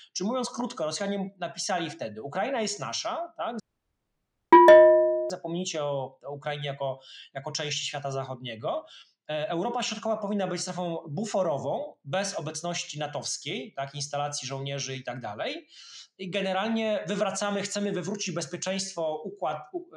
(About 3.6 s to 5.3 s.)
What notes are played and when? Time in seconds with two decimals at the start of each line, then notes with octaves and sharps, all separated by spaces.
4.53 F4
4.68 D#5